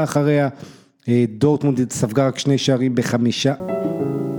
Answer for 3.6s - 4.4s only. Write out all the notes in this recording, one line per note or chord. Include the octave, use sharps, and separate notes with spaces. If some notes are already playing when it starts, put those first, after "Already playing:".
Already playing: F#3
G3 E5
E3
C#3
G3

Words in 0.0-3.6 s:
אחריה. דורטמונד ספגה רק שני שערים בחמישה